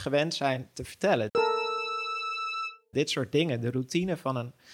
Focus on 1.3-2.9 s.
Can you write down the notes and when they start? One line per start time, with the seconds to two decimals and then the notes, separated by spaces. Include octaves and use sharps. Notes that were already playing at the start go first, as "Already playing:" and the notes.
1.35 A4 A#4 E6